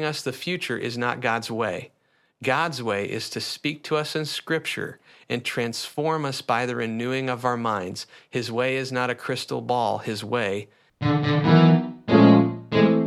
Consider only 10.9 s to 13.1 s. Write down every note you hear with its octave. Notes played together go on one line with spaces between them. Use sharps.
D3
D3
D#3 E3 F#3 B3
A#2 F3 G#3 A3 C#4 F4
E3 G#3 A3 C4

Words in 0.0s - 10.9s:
us the future is not God's way. God's way is to speak to us in Scripture and transform us by the renewing of our minds. His way is not a crystal ball, His way